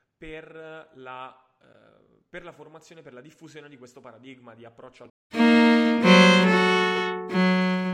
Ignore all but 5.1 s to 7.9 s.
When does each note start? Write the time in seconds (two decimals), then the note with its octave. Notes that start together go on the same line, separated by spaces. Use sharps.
5.34 A#3 D#4
6.01 F#3 G3 C5
6.47 F#4 A4
7.32 F#3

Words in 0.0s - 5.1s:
per la, eh, per la formazione, per la diffusione di questo paradigma di approccio al